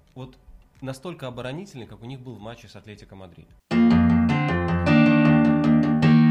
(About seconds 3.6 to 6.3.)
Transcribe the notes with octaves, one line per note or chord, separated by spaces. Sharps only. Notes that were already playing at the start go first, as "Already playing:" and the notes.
F2 A#3
F2
F2
D3 C4
F2
F2
D#3 A#3 D4
D#3
D#2
D#2
D#2
D#2
D#3 A#3